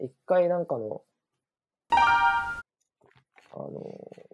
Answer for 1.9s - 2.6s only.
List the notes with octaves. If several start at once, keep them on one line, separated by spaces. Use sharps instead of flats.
G5 A#5 D6 F6